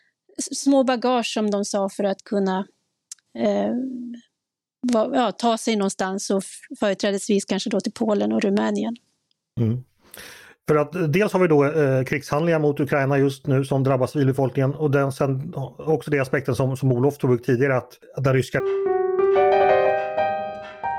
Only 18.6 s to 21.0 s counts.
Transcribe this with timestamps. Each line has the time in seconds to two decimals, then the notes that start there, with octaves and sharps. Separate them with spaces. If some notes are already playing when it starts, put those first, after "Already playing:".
Already playing: G4
18.86 F#4
19.19 G4
19.36 D5 F#5
19.52 D#5 G5
19.60 D5 F#5
19.69 C5 D#5
19.85 D#5 G5
20.17 D#5 G5
20.83 G5 A#5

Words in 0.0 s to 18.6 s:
små bagage som de sa för att kunna eh, ja, ta sig någonstans och företrädesvis kanske då till Polen och Rumänien. Mm. För att dels har vi då eh, krigshandlingar mot Ukraina just nu som drabbar civilbefolkningen och den, sen också det aspekten som, som Olof tog upp tidigare att, den ryska